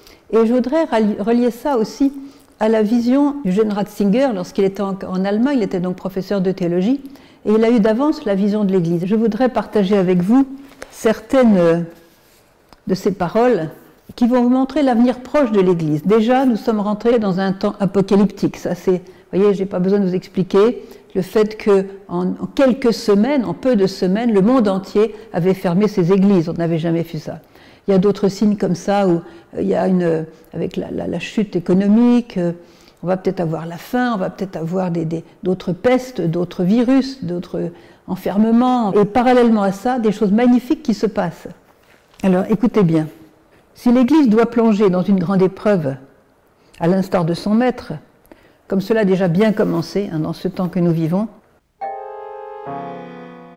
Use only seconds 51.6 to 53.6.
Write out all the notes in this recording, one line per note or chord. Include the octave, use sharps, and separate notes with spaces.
G#4 A4 C5 D#5 E5 G5
C#3 F3 B3